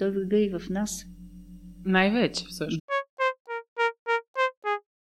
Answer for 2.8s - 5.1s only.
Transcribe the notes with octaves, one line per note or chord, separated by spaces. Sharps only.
C#5
C5
A#4
A#4
A#4
C5
G#4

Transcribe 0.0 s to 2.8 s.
Той врага и в нас. Най-вече, всъщност.